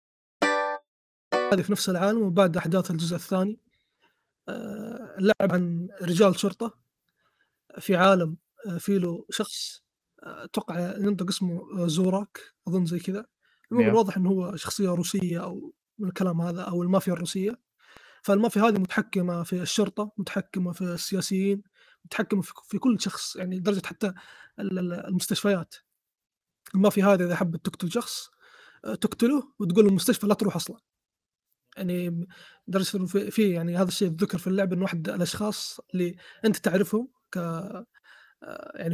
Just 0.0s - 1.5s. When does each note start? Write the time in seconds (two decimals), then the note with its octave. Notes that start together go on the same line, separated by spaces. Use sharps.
0.42 D4 G4 B4 D5
1.32 B3 F#4 B4 D5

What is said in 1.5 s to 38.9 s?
هذه في نفس العالم وبعد أحداث الجزء الثاني. آآ اللعبة عن رجال شرطة في عالم آآ في له شخص آآ أتوقع ينطق اسمه زوراك أظن زي كذا. عمومًا Yeah. واضح إنه هو شخصية روسية أو من الكلام هذا أو المافيا الروسية. فالمافيا هذه متحكمة في الشرطة، متحكمة في السياسيين، متحكمة في كل شخص يعني لدرجة حتى المستشفيات. المافيا هذه إذا حبت تقتل شخص آآ تقتله وتقول للمستشفى لا تروح أصلًا. يعني لدرجة إنه في يعني هذا الشيء ذُكر في اللعبة إنه واحد الأشخاص اللي أنت تعرفهم ك آآ يعني